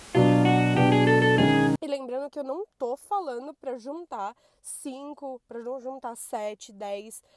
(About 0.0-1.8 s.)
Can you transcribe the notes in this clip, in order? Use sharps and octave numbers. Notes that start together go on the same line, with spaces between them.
B2 F#3 B3 D4 F4
F#4
B2 F#3 B3 D4 G4
G#4
A4
A4
D#3 G#3 C#4 G#4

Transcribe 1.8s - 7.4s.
E lembrando que eu não tô falando para juntar cinco, para juntar sete, dez